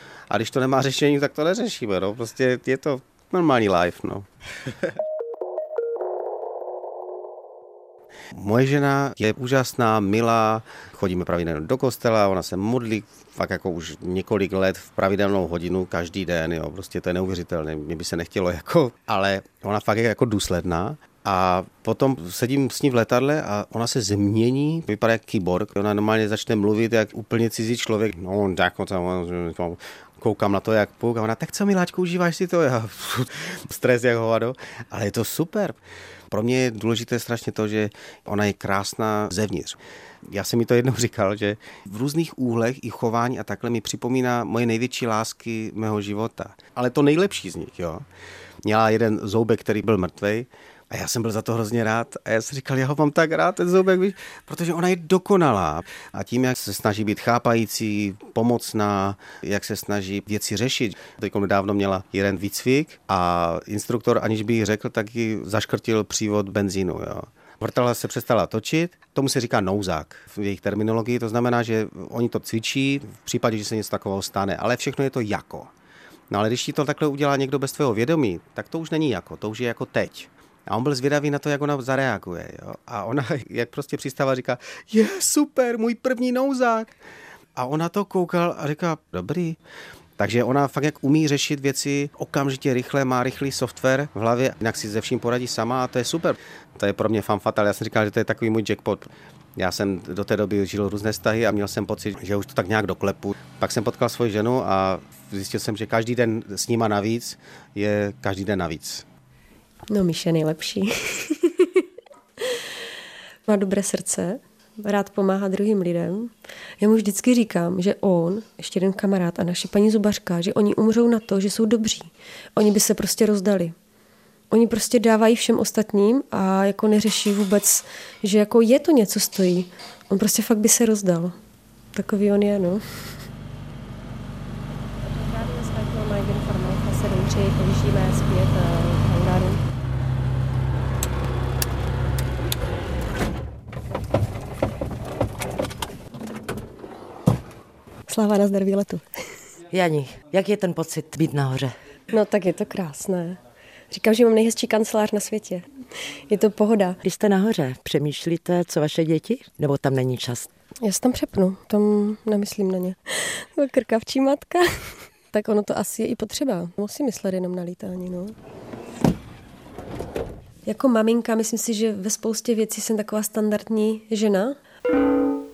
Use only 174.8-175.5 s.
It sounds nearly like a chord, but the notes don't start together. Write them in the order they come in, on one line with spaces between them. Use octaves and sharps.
B4 D#4 C#4 A4